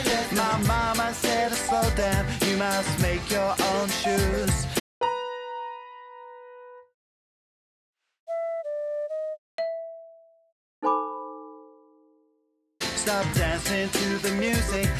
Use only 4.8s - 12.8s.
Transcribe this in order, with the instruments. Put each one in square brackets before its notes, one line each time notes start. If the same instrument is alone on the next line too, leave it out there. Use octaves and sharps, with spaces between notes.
[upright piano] B4 A#5
[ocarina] E5
D5
D#5
[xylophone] E5
[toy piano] D#4 A4 C5 G#5 B5 D6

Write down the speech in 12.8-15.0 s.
Stop dancing to the music.